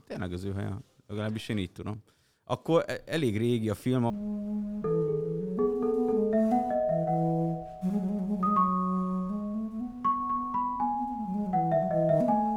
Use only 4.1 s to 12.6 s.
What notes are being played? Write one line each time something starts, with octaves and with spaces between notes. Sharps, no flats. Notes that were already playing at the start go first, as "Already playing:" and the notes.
Already playing: G#3
E3 A4
D#3
G#4
E3
F#3
B3 G#4
B3
A4
B3
A4
G#3
A3 E5
B3 F#5
D#5
E3 E5
E3 F#5
F#3
G#3
F#3
G#3
F#3
G#3
F#3
G#3 D#6
F#3 C#6
G#3
A3
A3
B3
C#6
C#6
B5
B3 G#5
B3
B3
A3
F#3
G#3
F#3
E3 F#5
D#3 E5
F#3
E3 D#5
D#3 E5
B3
A3 G#5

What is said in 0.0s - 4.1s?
Tényleg az ő haja. Legalábbis én így tudom. Akkor e- elég régi a film.